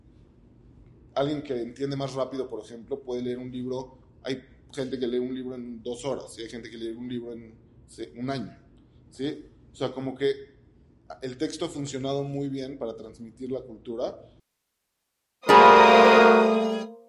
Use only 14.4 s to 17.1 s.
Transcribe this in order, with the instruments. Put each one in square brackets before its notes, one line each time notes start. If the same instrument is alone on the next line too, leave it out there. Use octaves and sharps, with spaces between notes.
[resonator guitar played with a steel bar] G3 G#4 [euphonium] A3 [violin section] A#3 C5 D#6 [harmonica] F#4 A#4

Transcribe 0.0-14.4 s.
alguien que entiende más rápido, por ejemplo, puede leer un libro. Hay gente que lee un libro en dos horas y hay gente que lee un libro en un año. ¿sí? O sea, como que el texto ha funcionado muy bien para transmitir la cultura